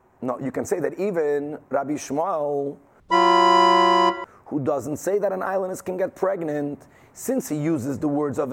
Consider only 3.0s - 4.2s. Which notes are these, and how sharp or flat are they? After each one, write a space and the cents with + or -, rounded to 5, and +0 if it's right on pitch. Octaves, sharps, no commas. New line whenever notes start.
F#3 +0 F4 -20 B5 +0